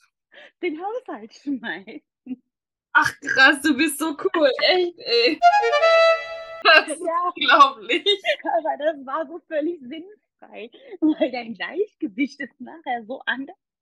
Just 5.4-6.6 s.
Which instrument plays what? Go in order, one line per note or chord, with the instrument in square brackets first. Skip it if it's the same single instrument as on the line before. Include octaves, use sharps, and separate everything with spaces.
[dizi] F5
G#5
A#4
D5
E5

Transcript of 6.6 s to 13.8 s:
Das ist Ja, unglaublich. aber das war so völlig sinnfrei, weil dein Gleichgewicht ist nachher so anders.